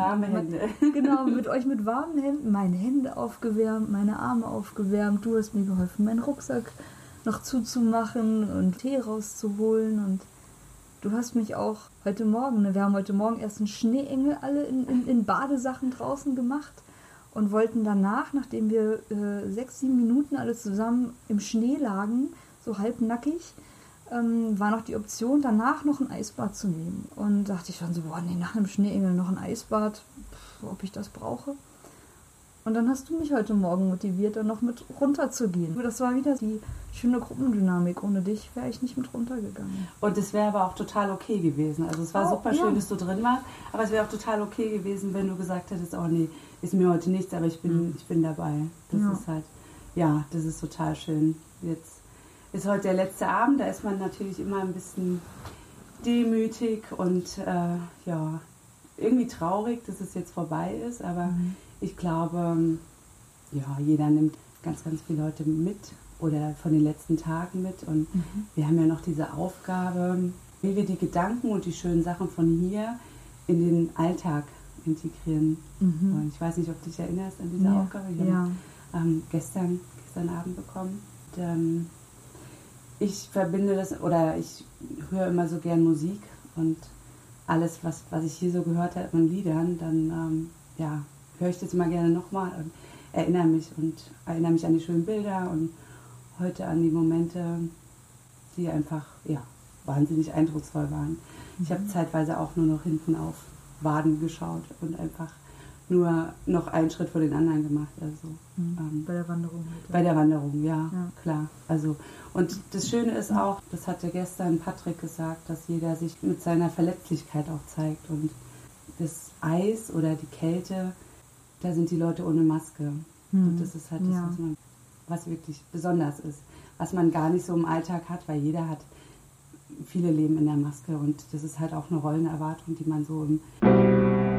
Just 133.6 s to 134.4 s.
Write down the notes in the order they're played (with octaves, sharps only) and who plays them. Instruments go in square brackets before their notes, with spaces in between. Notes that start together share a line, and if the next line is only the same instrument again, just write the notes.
[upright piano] C2 B2 G3 C4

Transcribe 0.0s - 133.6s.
Warme Hände. genau, mit euch mit warmen Händen. Meine Hände aufgewärmt, meine Arme aufgewärmt. Du hast mir geholfen, meinen Rucksack noch zuzumachen und Tee rauszuholen. Und du hast mich auch heute Morgen, ne, wir haben heute Morgen erst einen Schneeengel alle in, in, in Badesachen draußen gemacht und wollten danach, nachdem wir äh, sechs, sieben Minuten alle zusammen im Schnee lagen, so halbnackig, ähm, war noch die Option, danach noch ein Eisbad zu nehmen. Und dachte ich schon so, boah, nee, nach einem Schneeengel noch ein Eisbad, pff, ob ich das brauche. Und dann hast du mich heute Morgen motiviert, da noch mit runterzugehen. Das war wieder die schöne Gruppendynamik. Ohne dich wäre ich nicht mit runtergegangen. Und es wäre aber auch total okay gewesen. Also es war oh, super schön, ja. dass du drin warst. Aber es wäre auch total okay gewesen, wenn du gesagt hättest, oh nee, ist mir heute nichts, aber ich bin, mhm. ich bin dabei. Das ja. ist halt, ja, das ist total schön. Jetzt ist heute der letzte Abend, da ist man natürlich immer ein bisschen demütig und äh, ja, irgendwie traurig, dass es jetzt vorbei ist, aber mhm ich glaube, ja, jeder nimmt ganz, ganz viele Leute mit oder von den letzten Tagen mit. Und mhm. wir haben ja noch diese Aufgabe, wie wir die Gedanken und die schönen Sachen von hier in den Alltag integrieren. Mhm. Und ich weiß nicht, ob du dich erinnerst an diese ja. Aufgabe. Wir ja. haben ähm, gestern, gestern Abend bekommen. Und, ähm, ich verbinde das, oder ich höre immer so gern Musik und alles, was, was ich hier so gehört habe an Liedern, dann ähm, ja, höre ich das immer gerne nochmal und erinnere mich und erinnere mich an die schönen Bilder und heute an die Momente, die einfach ja, wahnsinnig eindrucksvoll waren. Ich habe zeitweise auch nur noch hinten auf Waden geschaut und einfach nur noch einen Schritt vor den anderen gemacht. Also, Mhm. ähm, Bei der Wanderung. Halt. bei der Wanderung, ja, Ja. klar. Also, und das Schöne ist auch, das hatte gestern Patrick gesagt, dass jeder sich mit seiner Verletzlichkeit auch zeigt. Und das Eis oder die Kälte, da sind die Leute ohne Maske. Und das ist halt das, Ja. was, man, was wirklich besonders ist. Was man gar nicht so im Alltag hat, weil jeder hat, viele leben in der Maske. Und das ist halt auch eine Rollenerwartung, die man so im,